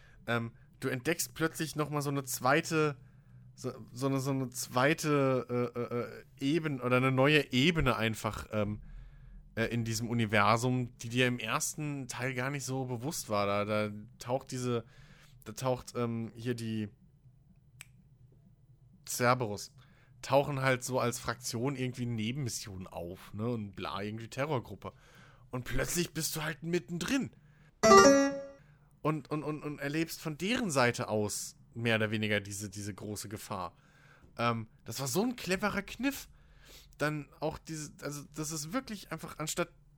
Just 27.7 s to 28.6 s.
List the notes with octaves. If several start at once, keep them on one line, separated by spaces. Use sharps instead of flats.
A3
G4
A#4
C#4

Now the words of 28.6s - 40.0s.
Und, und, und, und erlebst von deren Seite aus mehr oder weniger diese, diese große Gefahr. Ähm, das war so ein cleverer Kniff. Dann auch diese, also das ist wirklich einfach, anstatt,